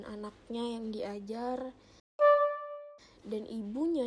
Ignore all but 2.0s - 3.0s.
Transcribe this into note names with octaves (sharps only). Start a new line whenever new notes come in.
D5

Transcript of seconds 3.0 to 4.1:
dan ibunya